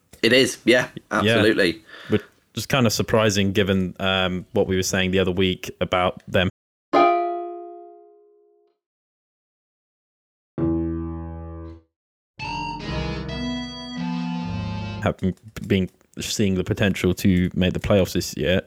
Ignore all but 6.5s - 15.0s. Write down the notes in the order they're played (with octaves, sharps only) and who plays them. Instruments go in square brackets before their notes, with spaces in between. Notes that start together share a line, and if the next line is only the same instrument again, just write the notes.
[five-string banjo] F4 G#4 E5 F5 G5
[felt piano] E2
[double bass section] F1 D3 [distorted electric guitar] A5 A#5
[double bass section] C2 D#3 E3 [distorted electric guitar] G#4 D#5
[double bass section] B3 [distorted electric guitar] E5
[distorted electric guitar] F3
[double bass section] G#1 D#2